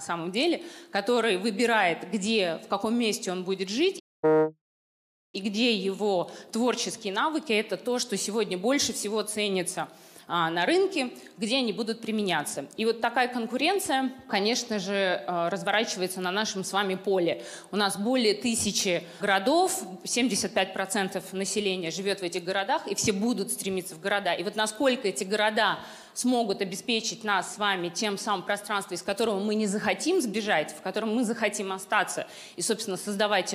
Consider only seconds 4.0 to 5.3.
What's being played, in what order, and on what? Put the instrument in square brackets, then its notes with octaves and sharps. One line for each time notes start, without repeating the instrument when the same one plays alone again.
[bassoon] D#3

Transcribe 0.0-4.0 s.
самом деле, который выбирает, где, в каком месте он будет жить